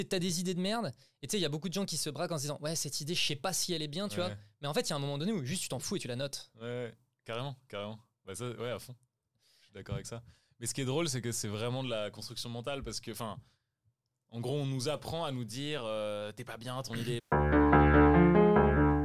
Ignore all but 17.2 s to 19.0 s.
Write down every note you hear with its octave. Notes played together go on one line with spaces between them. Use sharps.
D2
D3
D2
D3
F3
G#3
D2
D3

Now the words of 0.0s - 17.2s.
t'as des idées de merde. Et tu sais, il y a beaucoup de gens qui se braquent en se disant, ouais, cette idée, je sais pas si elle est bien, tu Ouais. vois. Mais en fait, il y a un moment donné où juste tu t'en fous et tu la notes. Ouais, carrément, carrément. Bah ça, ouais, à fond. Je suis d'accord avec ça. Mais ce qui est drôle, c'est que c'est vraiment de la construction mentale parce que, enfin, en gros, on nous apprend à nous dire euh, t'es pas bien, ton idée est